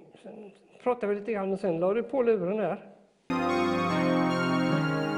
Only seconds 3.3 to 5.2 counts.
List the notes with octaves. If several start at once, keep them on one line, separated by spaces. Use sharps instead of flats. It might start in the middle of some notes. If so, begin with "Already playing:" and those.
Already playing: G2 F3 C4 F4 D#6
C#6
C3 F3 C4 D#4 C#6
F6
D#3 G#3 C#4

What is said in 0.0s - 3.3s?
sen pratade vi lite grann och sen la du på luren där.